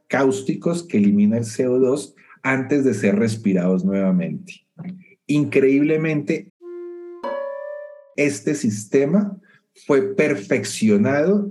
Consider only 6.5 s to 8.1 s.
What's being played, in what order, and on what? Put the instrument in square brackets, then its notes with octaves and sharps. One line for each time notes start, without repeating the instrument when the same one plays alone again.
[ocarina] F4
[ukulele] C#5 B5 [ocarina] D5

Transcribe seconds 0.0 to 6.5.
cáusticos que elimina el CO2 antes de ser respirados nuevamente. Increíblemente,